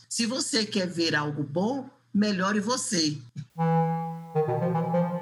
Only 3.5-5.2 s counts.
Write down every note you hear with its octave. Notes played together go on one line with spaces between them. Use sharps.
E3
D#3
B2
F3
E3
F3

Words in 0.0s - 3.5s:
Se você quer ver algo bom, melhore você.